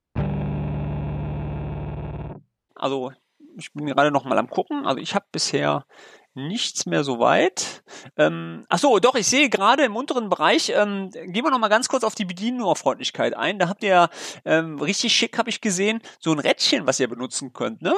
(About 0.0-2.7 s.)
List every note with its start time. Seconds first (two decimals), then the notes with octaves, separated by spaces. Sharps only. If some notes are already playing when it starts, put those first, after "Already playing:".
0.16 A1 D2 D3 G3